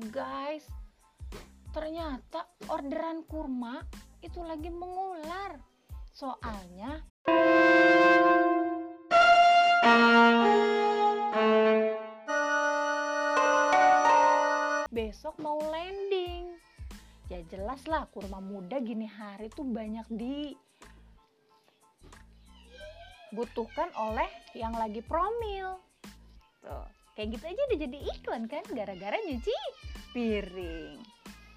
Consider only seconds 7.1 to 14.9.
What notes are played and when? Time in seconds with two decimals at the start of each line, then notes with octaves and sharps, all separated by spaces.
7.28 E4 F4 C5
9.12 F5
9.83 A#3
10.41 G#4
11.33 A3
12.28 D4 D#5 F#6
13.37 C5
13.73 F#4
14.05 C5 A#5